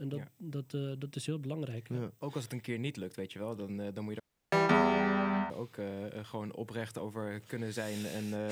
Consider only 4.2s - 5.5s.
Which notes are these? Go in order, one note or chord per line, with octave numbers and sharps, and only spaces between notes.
E3 G3
E2 G3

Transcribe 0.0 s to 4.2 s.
En dat, Ja. dat, eh, dat is heel belangrijk. Ja. Ook als het een keer niet lukt, weet je wel, dan, eh, dan moet je